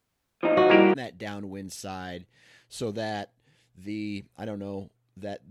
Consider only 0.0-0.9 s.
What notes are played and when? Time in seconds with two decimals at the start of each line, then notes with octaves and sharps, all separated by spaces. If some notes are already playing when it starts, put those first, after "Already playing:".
0.43 F3 D#4
0.57 F#4
0.69 G3 A#3 E4 G4 A#4